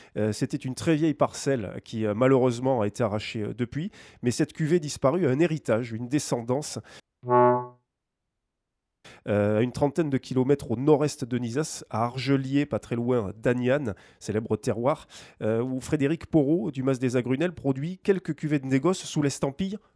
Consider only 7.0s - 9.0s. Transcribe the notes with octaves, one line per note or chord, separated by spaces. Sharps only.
B2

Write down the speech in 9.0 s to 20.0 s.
à une trentaine de kilomètres au nord-est de Nizas, à Argelier, pas très loin d'Agnan, célèbre terroir, où Frédéric Porot du Mas des Agrunelles produit quelques cuvées de négoce sous l'estampille